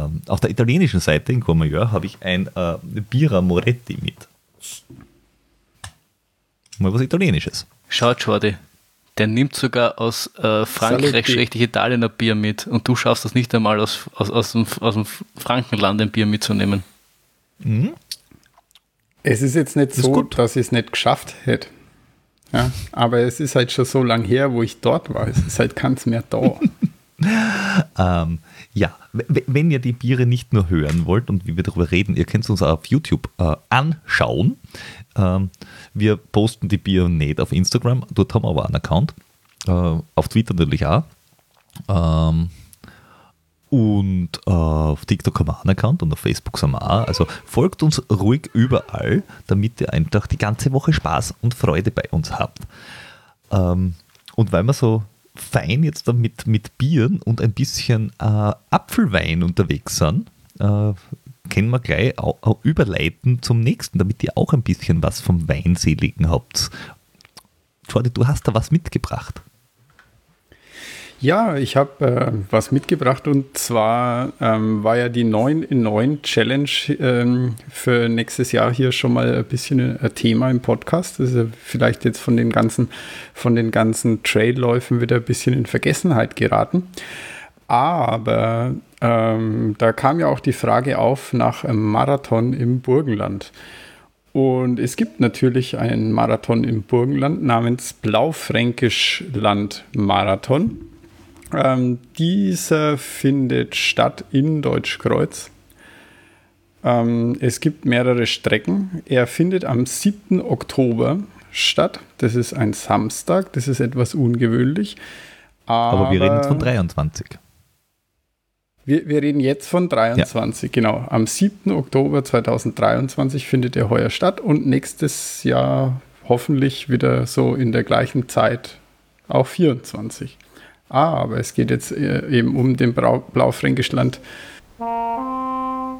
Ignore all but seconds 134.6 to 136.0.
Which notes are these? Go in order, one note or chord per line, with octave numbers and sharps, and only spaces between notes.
A#3
C4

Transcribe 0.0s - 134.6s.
auf der italienischen Seite in Courmayeur habe ich ein äh, Bira Moretti mit. Mal was Italienisches. Schau, Jordi, der nimmt sogar aus äh, Frankreich, schrägstrich Italien ein Bier mit und du schaffst das nicht einmal aus, aus, aus, dem, aus dem Frankenland ein Bier mitzunehmen. Mhm. Es ist jetzt nicht das so, dass ich es nicht geschafft hätte. Ja, aber es ist halt schon so lange her, wo ich dort war. Es ist halt keins mehr da. ähm, ja, wenn ihr die Biere nicht nur hören wollt und wie wir darüber reden, ihr könnt es uns auf YouTube äh, anschauen. Ähm, wir posten die Biere nicht auf Instagram, dort haben wir aber einen Account. Äh, auf Twitter natürlich auch. Ähm, und äh, auf TikTok haben wir einen Account und auf Facebook sind wir auch. Also folgt uns ruhig überall, damit ihr einfach die ganze Woche Spaß und Freude bei uns habt. Ähm, und weil wir so fein jetzt mit, mit Bieren und ein bisschen äh, Apfelwein unterwegs sind, können wir gleich überleiten zum nächsten, damit ihr auch ein bisschen was vom Weinseligen habt. Jordi, du hast da was mitgebracht. Ja, ich habe äh, was mitgebracht und zwar ähm, war ja die 9 in 9 Challenge ähm, für nächstes Jahr hier schon mal ein bisschen ein Thema im Podcast. Das ist ja vielleicht jetzt von den ganzen, von den ganzen Trailläufen wieder ein bisschen in Vergessenheit geraten. Aber ähm, da kam ja auch die Frage auf nach einem Marathon im Burgenland. Und es gibt natürlich einen Marathon im Burgenland namens Blaufränkisch Land Marathon. Ähm, dieser findet statt in Deutschkreuz. Ähm, es gibt mehrere Strecken. Er findet am 7. Oktober statt. Das ist ein Samstag. Das ist etwas ungewöhnlich. Aber, aber wir reden jetzt von 23. Wir, wir reden jetzt von 23, ja. genau. Am 7. Oktober 2023 findet er heuer statt und nächstes Jahr hoffentlich wieder so in der gleichen Zeit auch 24. Ah, aber es geht jetzt äh, eben um den Blaufränkischland